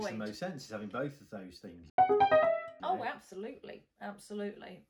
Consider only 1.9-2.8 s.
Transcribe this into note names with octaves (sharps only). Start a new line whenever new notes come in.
F#5
G#4
G5
D#5
E5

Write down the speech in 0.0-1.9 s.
void. the most sense is having both of those things.